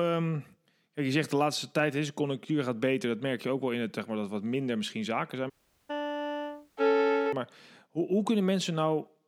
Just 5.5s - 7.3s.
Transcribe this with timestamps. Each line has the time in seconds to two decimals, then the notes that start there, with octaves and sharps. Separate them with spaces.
5.90 D4
6.80 C#4 A4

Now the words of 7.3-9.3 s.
Maar hoe, hoe kunnen mensen nou